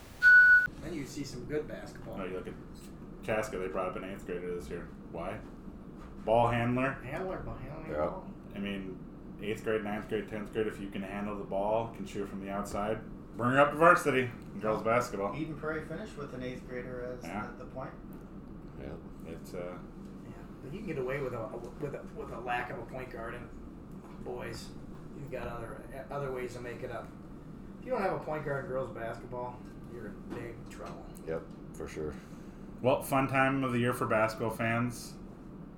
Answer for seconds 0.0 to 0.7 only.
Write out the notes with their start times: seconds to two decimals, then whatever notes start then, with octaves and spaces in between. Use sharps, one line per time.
0.22 F#6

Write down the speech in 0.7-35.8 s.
Then you see some good basketball. No, you look at Chaska; they brought up an eighth grader this year. Why? Ball handler. Handler, ball handling the Yeah. ball. I mean, eighth grade, ninth grade, tenth grade. If you can handle the ball, can shoot from the outside, bring her up to varsity in girls basketball. Eden Prairie finished with an eighth grader as Yeah. the, the point. Yeah. It's uh, Yeah, but you can get away with a with a with a lack of a point guard and boys. You've got other other ways to make it up. If you don't have a point guard in girls basketball, you're in big trouble. Yep. For sure. Well, fun time of the year for basketball fans.